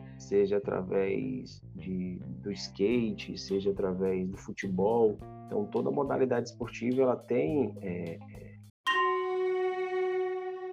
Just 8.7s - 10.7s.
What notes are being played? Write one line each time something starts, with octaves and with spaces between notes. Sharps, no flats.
F#4 C6 A#6 F7